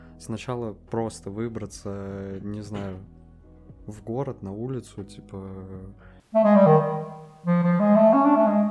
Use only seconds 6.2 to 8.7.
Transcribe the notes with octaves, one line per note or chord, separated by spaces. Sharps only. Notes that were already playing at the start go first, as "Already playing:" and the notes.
A3
G#3
G3
D#3
F3
F3
G#3
A3
C#4
D4
A3
G#3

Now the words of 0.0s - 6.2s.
сначала просто выбраться, не знаю, в город, на улицу, типа,